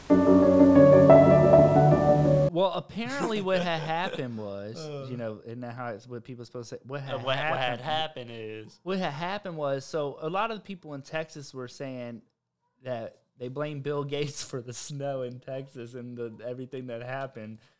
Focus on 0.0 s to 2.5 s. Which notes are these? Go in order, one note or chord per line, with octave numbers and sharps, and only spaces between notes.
F#2 D4
F#2
F#2 C#4
F#2 D4
D3 C#5
F#2 D5
D2 E5
D2 D5
D2
E5
D2
D3 F#5
D2 D5
D3 D5
D3 C#5